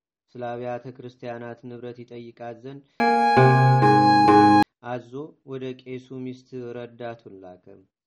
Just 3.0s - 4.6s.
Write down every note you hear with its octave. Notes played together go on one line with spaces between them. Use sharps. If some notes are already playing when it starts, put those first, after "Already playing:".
Already playing: A#3 G#5
C3
G#2 G#5
G#2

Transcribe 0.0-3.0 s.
ስለ አብያተ ክርስቲያናት ንብረት ይጠይቃት ዘንድ